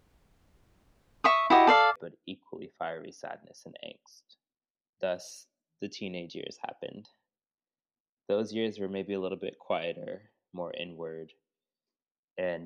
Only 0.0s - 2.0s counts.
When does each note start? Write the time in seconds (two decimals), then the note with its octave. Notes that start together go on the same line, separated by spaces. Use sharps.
1.24 E5 C#6 D#6
1.50 E4 F#4 G4 D#5
1.67 A4 D5 F5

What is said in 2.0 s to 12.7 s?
but equally fiery sadness and angst. Thus, the teenage years happened. Those years were maybe a little bit quieter, more inward, and